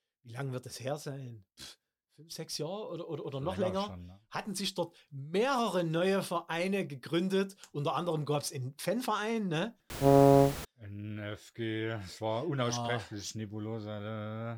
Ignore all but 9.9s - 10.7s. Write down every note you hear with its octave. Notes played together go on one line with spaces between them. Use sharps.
C#3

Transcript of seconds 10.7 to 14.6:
NFG, es war unaussprechlich, nebulosa.